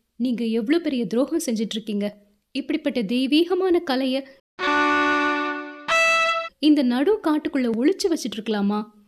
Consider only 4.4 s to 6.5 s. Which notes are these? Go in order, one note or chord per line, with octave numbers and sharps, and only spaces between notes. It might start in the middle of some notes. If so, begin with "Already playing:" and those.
D4 F#4
E5